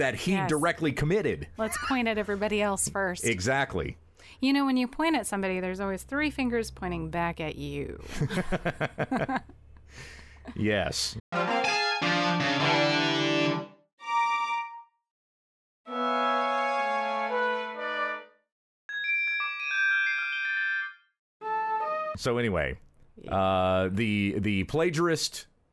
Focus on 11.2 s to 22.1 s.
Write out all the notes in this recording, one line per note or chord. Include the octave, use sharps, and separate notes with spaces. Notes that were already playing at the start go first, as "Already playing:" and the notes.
F3 G3 F4
A#3 C4 F5
G#4 F5 G#5 A5
F3 D4
C#3
D3 E3 G3 D4
A#5 D6
B3 C#5 E5 F5 G#5
A3
B4
D#4 B4 D5
G#6
D7
G#6
D6
D#7
G6
F6
C7
F6
G7
A6
A6
A4
D#5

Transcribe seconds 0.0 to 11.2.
that he Yes. directly committed. Let's point at everybody else first. Exactly. You know, when you point at somebody, there's always three fingers pointing back at you. Yes.